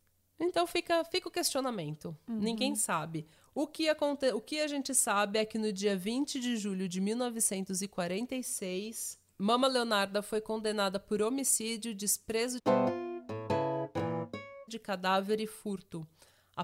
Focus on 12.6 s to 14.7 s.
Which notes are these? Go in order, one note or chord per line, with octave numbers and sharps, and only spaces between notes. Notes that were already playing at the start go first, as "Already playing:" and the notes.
B2 G3 B3 C5 E5 A5
F4
A2
C#3 E4 B4 A5
A#2 D#3 E3
C#5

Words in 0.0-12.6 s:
Então fica, fica o questionamento. Uhum. Ninguém sabe. O que, aconte... o que a gente sabe é que no dia 20 de julho de 1946, Mama Leonarda foi condenada por homicídio, desprezo